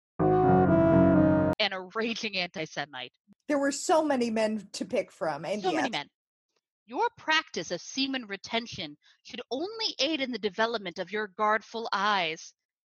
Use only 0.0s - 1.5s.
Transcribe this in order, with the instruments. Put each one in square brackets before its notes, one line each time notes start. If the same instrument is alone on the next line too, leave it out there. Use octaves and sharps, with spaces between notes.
[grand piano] G#1 [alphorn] F#4
[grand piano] F#2 C#3
[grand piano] G#1 [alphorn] E4
[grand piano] F#2 C#3
[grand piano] G#1 [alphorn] D#4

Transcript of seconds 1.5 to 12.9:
and a raging anti Semite. there were so many men to pick from and So yes, many men. Your practice of semen retention should only aid in the development of your guardful eyes.